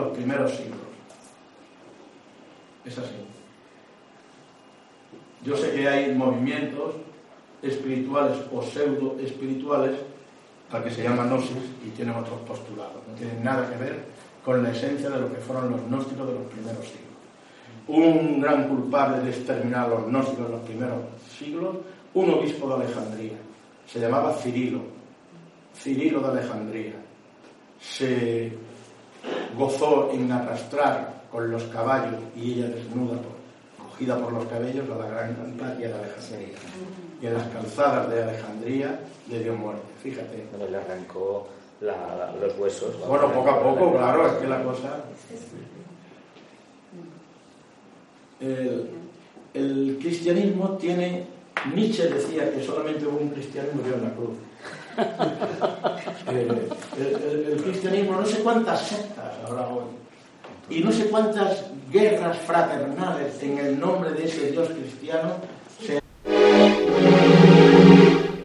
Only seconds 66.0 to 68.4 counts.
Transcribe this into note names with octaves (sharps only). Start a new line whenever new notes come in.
G#3 D#4 F#4 G#4 B4 D5
E3 F#3 C#4 G4 G#4 A#4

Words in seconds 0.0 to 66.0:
los primeros siglos. Es así. Yo sé que hay movimientos espirituales o pseudo espirituales al que se llama gnosis y tienen otros postulados. No tienen nada que ver con la esencia de lo que fueron los gnósticos de los primeros siglos. Un gran culpable de exterminar a los gnósticos de los primeros siglos, un obispo de Alejandría, se llamaba Cirilo, Cirilo de Alejandría. Se gozó en arrastrar con los caballos y ella desnuda, cogida por los cabellos, a la gran Hipatia de Alejandría. Y en las calzadas de Alejandría le dio muerte, fíjate. Bueno, le arrancó la- los huesos. Bueno, poco a poco, claro, es que la cosa... El, el cristianismo tiene... Nietzsche decía que solamente hubo un cristiano y murió en la cruz. Eh, el, el- el cristianismo, no sé cuántas sectas habrá hoy, y no sé cuántas guerras fraternales en el nombre de ese Dios cristiano se